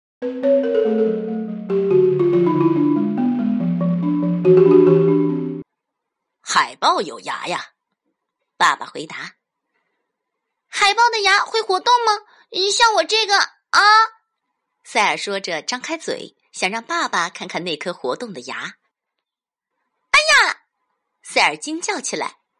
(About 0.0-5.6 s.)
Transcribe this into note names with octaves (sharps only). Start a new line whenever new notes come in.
C4 B4
C4 C#5
C4 A#4
A4
A3 G#4
A4
F#3
A3
F#3
F#3 G4
D3 F#4
D3
F4
F3 F4
D#4
D3
E4
D4
G#3
B3
G#3
F3
F3
D4
F3
E3 F#4
G4
D4
F#4
E3 G4
D4
C4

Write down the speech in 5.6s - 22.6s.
海豹有牙呀，爸爸回答。海豹的牙会活动吗？像我这个啊？塞尔说着，张开嘴，想让爸爸看看那颗活动的牙。哎呀！塞尔惊叫起来，